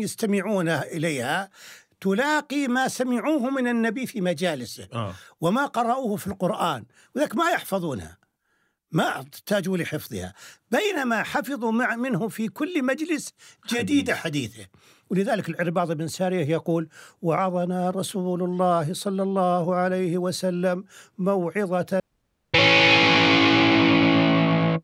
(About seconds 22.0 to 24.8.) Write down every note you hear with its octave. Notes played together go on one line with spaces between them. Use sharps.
E3 C#4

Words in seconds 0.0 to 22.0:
يستمعون إليها تلاقي ما سمعوه من النبي في مجالسه آه. وما قرأوه في القرآن وذلك ما يحفظونها ما احتاجوا لحفظها. بينما حفظوا مع منه في كل مجلس جديد حديثه. ولذلك العرباض بن سارية يقول وعظنا رسول الله صلى الله عليه وسلم موعظة